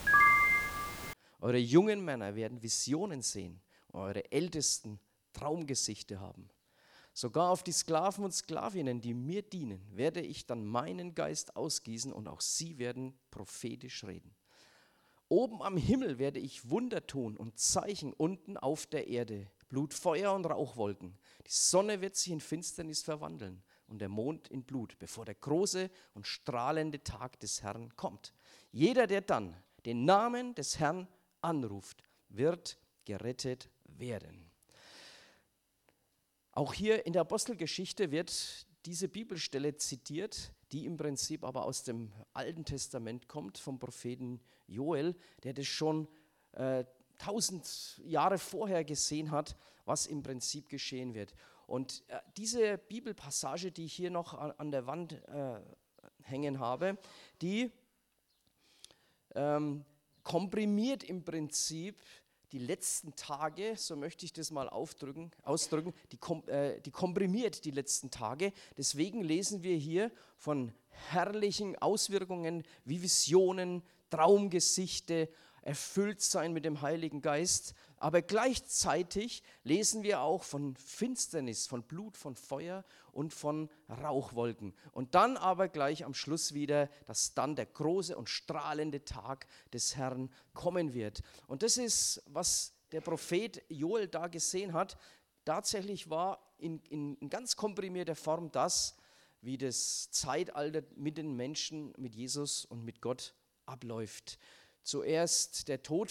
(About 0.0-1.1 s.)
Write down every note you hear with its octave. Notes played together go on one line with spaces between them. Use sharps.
G#6
D6
C7